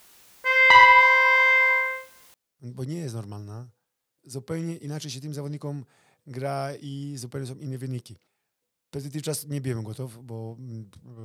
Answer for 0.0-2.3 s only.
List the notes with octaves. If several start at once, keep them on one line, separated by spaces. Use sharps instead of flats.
C5
B5